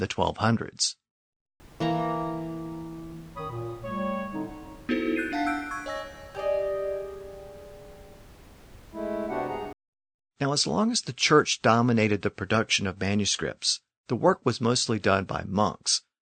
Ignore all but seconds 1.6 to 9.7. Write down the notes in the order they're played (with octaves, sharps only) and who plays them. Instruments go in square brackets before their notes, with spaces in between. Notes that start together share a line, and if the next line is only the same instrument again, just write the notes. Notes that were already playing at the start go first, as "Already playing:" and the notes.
[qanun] E3 A#3 A#5
[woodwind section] F#2 D#3 C#5 B5 D#6
A#2
G3 A3 C#5
A2 D3 C4 D#4
[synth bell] B3 D#4 E4 F#4 A4 C5
F#6 G6 A6 C7 D#7
D4 F5 F#5 A5 B6
E6 F#6 G6 D7
C#6 E6 G#6
C#5 D#5 G#5 E6 A#6
[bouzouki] G4 G#4 D5 D#5
[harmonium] G#3 A3 E4
C3 B3 D4 F#4 G4 F#5
G2 G#4 A#5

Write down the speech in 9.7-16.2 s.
Now, as long as the church dominated the production of manuscripts, the work was mostly done by monks,